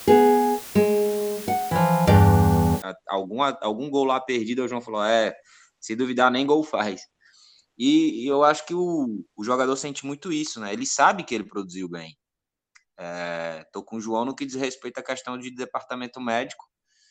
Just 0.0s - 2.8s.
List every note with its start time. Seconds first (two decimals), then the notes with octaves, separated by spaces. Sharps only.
0.08 B3 G#4
0.75 G#3
1.48 F#5
1.71 E3 F3
2.07 E2 G2 D5